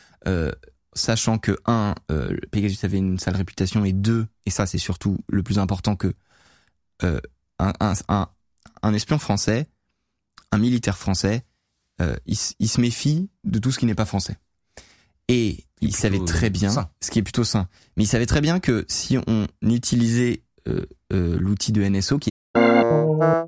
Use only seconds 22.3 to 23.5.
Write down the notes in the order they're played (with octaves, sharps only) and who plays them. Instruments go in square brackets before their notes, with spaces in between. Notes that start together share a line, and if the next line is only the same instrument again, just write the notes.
[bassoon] A#2 [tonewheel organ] A#3 C4 F5
[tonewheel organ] D#3
[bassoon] E3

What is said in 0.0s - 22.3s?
euh, sachant que un, euh, Pegasus avait une sale réputation et deux, et ça c'est surtout le plus important que un, un, un, un espion français, un militaire français, euh, il, il se méfie de tout ce qui n'est pas français. Et il savait très bien, sain. ce qui est plutôt sain, mais il savait très bien que si on utilisait euh, euh, l'outil de NSO qui